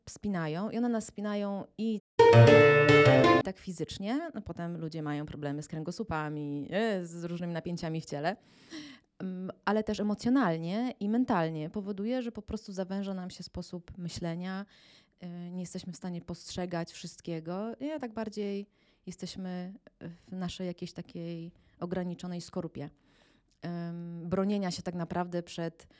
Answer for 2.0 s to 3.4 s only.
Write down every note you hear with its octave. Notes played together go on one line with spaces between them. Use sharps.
A#4
A#2
D3
D3
C3
F4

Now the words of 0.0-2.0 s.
spinają i one nas spinają i